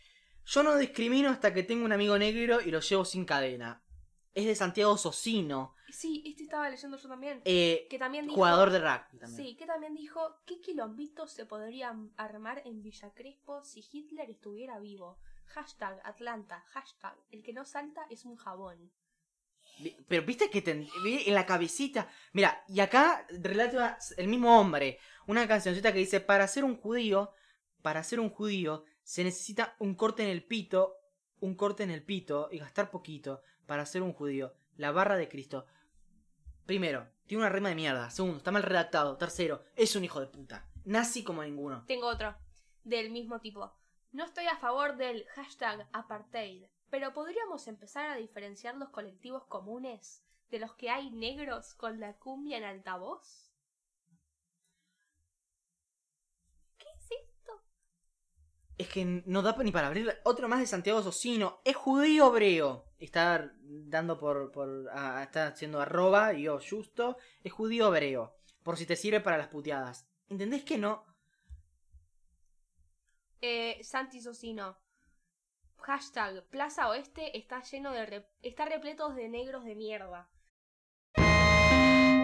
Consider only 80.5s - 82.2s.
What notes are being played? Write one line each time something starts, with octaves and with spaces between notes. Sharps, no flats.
A1 D#2 E3 D#5 C6
C4